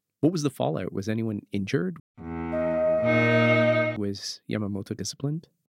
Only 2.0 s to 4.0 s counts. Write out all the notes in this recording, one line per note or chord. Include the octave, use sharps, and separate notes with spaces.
E2
D#5
A#2 D#4